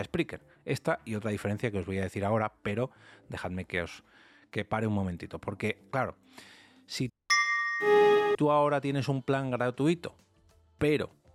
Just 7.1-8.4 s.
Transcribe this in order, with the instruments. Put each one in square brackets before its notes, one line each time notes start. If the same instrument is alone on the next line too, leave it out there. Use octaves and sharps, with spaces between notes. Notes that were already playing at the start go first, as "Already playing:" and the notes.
[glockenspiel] D6 A#6 C7
[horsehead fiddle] G#4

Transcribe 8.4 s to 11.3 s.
tú ahora tienes un plan gratuito, pero